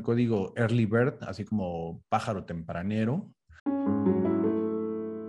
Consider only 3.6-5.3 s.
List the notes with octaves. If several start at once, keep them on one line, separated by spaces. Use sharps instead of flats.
C#4
G#2
F#3
E4
A3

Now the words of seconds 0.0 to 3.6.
código Early Bird, así como pájaro tempranero